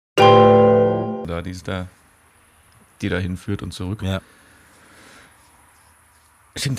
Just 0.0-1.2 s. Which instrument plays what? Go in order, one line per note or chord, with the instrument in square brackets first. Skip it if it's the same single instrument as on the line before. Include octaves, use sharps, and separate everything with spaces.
[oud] D2 A2 F3 [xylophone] G4 G5 C6 [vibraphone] B4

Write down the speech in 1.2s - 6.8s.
da, die ist da, die da hinführt und zurück. Ja. Stimmt,